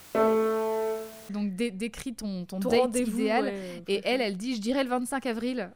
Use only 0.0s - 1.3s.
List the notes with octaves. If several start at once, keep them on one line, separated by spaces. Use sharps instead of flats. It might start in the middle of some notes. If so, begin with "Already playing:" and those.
A3